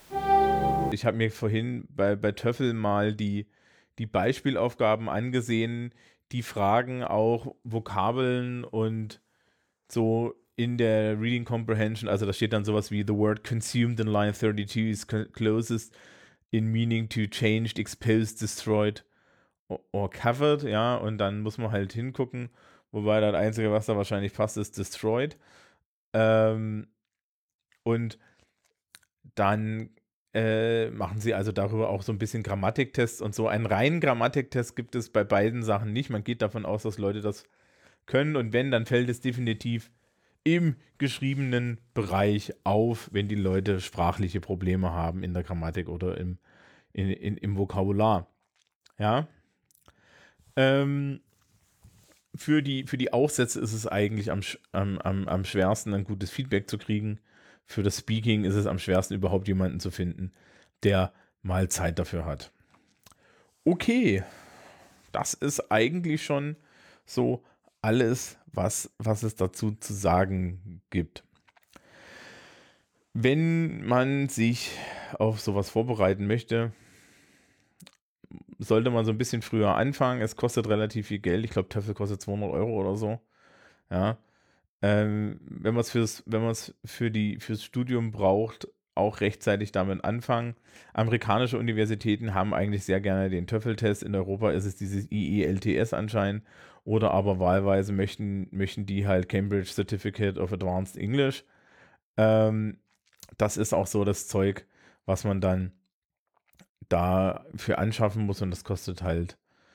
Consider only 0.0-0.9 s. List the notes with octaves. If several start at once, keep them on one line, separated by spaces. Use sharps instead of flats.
C#2 C#3 E3 G4